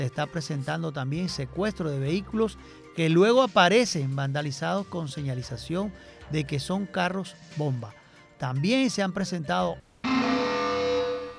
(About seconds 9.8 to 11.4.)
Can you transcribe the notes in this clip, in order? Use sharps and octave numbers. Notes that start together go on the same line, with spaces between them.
A#3 C4
B4 F5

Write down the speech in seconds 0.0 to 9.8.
está presentando también secuestro de vehículos que luego aparecen vandalizados con señalización de que son carros bomba. También se han presentado